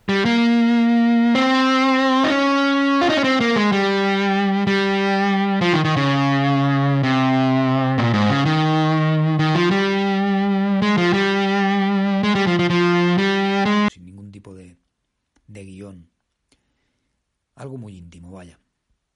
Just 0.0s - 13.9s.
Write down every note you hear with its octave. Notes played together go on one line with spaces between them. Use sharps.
G3
A#3
C4
D#4
C#4
F4
D#4
C#4
C4
A#3
G#3
G3
G3
F3
D#3
D#3
C#3
C3
A#2
G#2
C#3
D#3
D#3
F3
G3
G#3
F3
G3
G#3
G3
F3
F3
F3
G3
G#3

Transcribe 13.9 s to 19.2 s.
sin ningún tipo de, de guion. Algo muy íntimo, vaya.